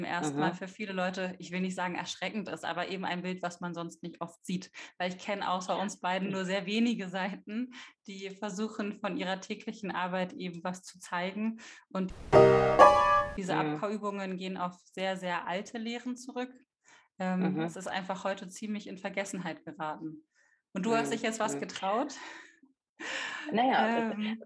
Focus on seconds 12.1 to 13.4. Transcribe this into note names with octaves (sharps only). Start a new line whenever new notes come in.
C2 G4 A#4 D#5
C#5 D5 G#5 B5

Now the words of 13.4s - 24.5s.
diese mhm. Abkauübungen gehen auf sehr, sehr alte Lehren zurück Ähm, mhm. Es ist einfach heute ziemlich in Vergessenheit geraten. Und du mhm. hast dich jetzt was mhm. getraut? Naja, ähm,